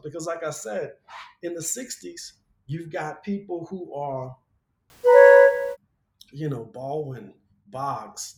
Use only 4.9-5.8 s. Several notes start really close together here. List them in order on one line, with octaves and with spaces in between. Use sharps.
B4 A#5 C#5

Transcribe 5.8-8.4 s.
you know, Baldwin, Boggs.